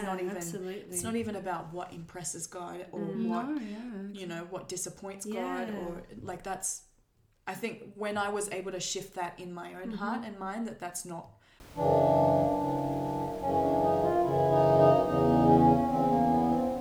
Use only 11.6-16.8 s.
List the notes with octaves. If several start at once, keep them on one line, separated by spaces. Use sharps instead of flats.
F#2 C#3 E3 D4
F#2 C#3 E3
F#2 C#3 E3 C#4
D4
D#4
F4
F#2 C#3 E3 E4
D#4
D#4
E2 C#3 E3 D#4
C#4
E2 C#3 E3 C4
A#3
B3
C4